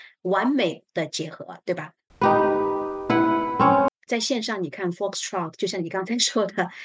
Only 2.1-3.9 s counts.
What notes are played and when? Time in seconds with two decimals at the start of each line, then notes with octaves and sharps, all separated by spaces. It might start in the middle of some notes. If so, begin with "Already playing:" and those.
2.21 D#4 G4 B4
3.10 E4 B4 F#5
3.60 C4 C#4 C#5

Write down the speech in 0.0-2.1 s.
完美的结合，对吧？